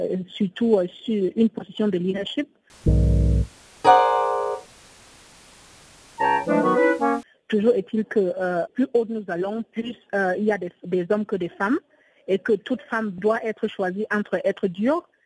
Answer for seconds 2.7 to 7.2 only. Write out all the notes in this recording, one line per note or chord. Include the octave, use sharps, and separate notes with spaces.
B1 G#2 D#3
G#4 A#4 C5 D5 F#5
C#2 C#5 G5 A5 A#5
E3 F3 G#3 A3 D4
D#3 F#3 B3 F#4 B4 C#6
C#4 D#4 E4 B4
A#3 C#4